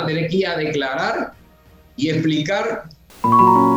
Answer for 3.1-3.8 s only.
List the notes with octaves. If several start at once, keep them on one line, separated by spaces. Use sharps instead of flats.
A#2 B5
C#6
F#3 B5
A#5
C#4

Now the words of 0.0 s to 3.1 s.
a tener que ir a declarar y explicar